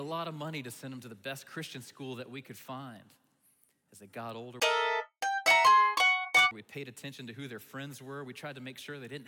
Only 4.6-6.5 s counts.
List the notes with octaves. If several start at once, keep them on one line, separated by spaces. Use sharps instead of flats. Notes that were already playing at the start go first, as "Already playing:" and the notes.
A4 A#4 D#5 E5
G5
E5 F#5 G#5 A#5
G#4 C6
F#5 C#6
F#5 D6 F#6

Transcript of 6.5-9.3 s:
we paid attention to who their friends were. We tried to make sure they didn't